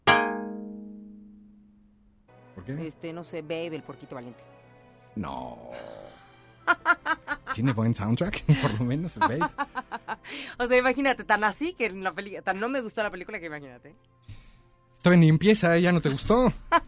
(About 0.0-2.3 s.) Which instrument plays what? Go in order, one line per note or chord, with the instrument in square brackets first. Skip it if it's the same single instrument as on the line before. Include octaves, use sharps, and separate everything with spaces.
[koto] G#3 A#3 D#4 G#4 D#5 G5